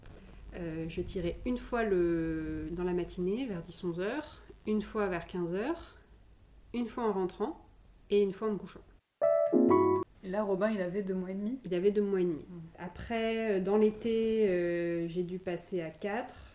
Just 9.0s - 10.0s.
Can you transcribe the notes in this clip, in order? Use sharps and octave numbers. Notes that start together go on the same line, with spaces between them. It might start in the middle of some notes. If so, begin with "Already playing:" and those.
D5 E5
A#3 C4 D#4 F4 G#4
G2 E4 F#4 B5 C#6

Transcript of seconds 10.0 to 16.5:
Et là, Robin, il avait deux mois et demi? Il avait deux mois et demi. Mmh. Après, euh, dans l'été, euh, j'ai dû passer à 4.